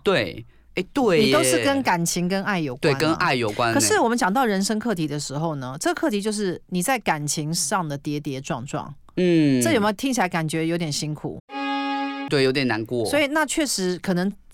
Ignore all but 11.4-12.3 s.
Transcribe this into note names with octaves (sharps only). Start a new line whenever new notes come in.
C#4 G#4